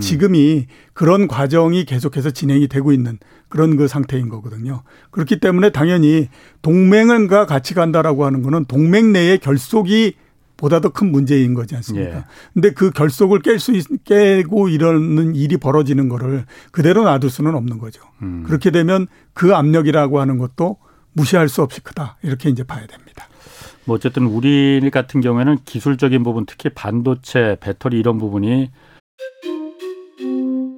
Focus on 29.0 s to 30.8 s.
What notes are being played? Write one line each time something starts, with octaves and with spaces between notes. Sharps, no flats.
C5
D#4 F4
F#4
C4 F#4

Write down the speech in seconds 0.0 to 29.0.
지금이 그런 과정이 계속해서 진행이 되고 있는 그런 그 상태인 거거든요. 그렇기 때문에 당연히 동맹과 같이 간다라고 하는 거는 동맹 내의 결속이 보다 더 큰 문제인 거지 않습니까? 예. 근데 그 결속을 깰 수, 깨고 이러는 일이 벌어지는 거를 그대로 놔둘 수는 없는 거죠. 음. 그렇게 되면 그 압력이라고 하는 것도 무시할 수 없이 크다. 이렇게 이제 봐야 됩니다. 뭐 어쨌든 우리 같은 경우에는 기술적인 부분 특히 반도체, 배터리 이런 부분이